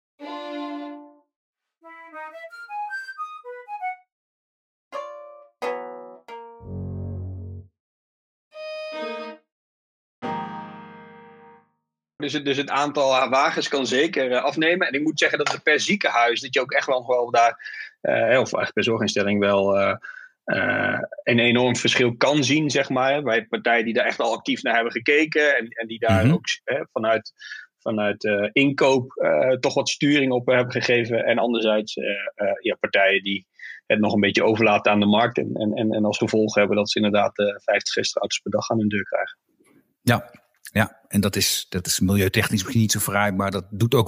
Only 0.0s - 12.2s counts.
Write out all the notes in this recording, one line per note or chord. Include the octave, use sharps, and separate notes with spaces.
D4 F4
E4
D#4
E5
F6
G#5
G6
D#6
B4
G#5
F#5
F4 C#5 D5
E3 F#3 B3
A#3
F#1
D#5
A3 A#3 D#4
G#2 D#3 F3 A#3 G4